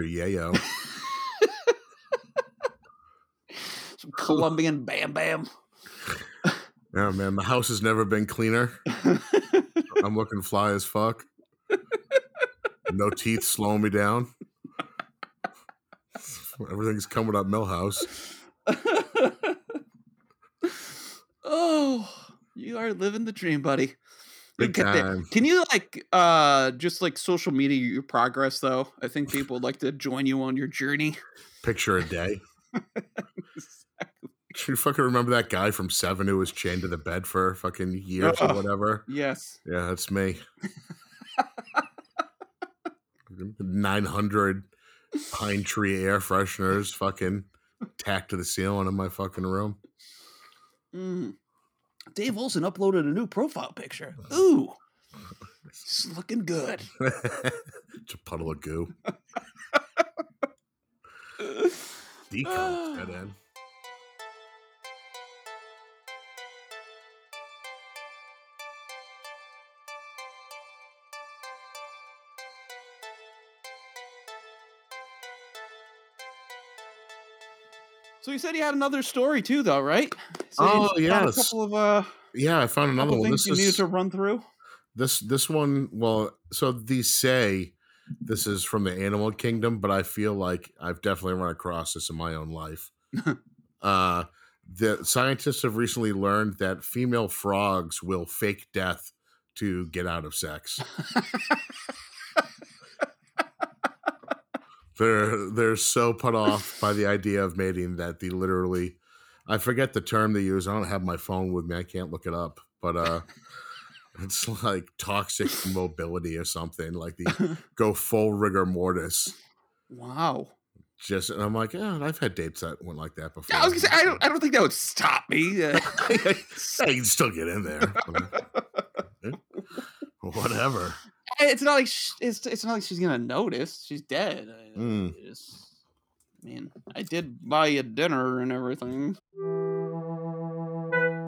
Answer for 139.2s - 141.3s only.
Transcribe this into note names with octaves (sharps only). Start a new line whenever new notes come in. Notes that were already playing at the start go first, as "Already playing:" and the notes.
E3 G4
E3 B4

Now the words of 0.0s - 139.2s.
Yayo. Some Colombian Bam Bam. Yeah, man, the house has never been cleaner. I'm looking fly as fuck. No teeth slowing me down. Everything's coming up Milhouse. oh, you are living the dream, buddy. Big get there. time. Can you like uh just like social media your progress though? I think people would like to join you on your journey. Picture a day. You fucking remember that guy from Seven who was chained to the bed for fucking years or whatever? yes. Yeah, that's me. 900 pine tree air fresheners fucking tacked to the ceiling in my fucking room. Mm. Dave Olson uploaded a new profile picture. Ooh. It's looking good. it's a puddle of goo. Decom dead end. So you said you had another story too, though, right? So Oh, yes. a couple of uh, Yeah, I found another one. This you needed is to run through. this this one. Well, so these say this is from the animal kingdom, but I feel like I've definitely run across this in my own life. uh, the scientists have recently learned that female frogs will fake death to get out of sex. they're they're so put off by the idea of mating that they literally I forget the term they use. I don't have my phone with me. I can't look it up. But uh it's like toxic mobility or something. Like they go full rigor mortis. Wow. Just and I'm like, yeah, I've had dates that went like that before. Yeah, I was gonna say I don't. I don't think that would stop me. Uh, I can still get in there. Whatever. It's not like sh- it's. It's not like she's gonna notice. She's dead. I, Mm. it's- I mean, I did buy you dinner and everything.